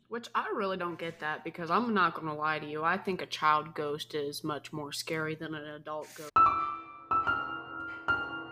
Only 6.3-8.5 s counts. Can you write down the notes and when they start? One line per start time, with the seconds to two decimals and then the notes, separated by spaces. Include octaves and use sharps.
6.36 E6
6.46 D6
7.11 E6
7.27 F6
8.08 F6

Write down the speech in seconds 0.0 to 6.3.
Which I really don't get that because I'm not gonna lie to you. I think a child ghost is much more scary than an adult ghost.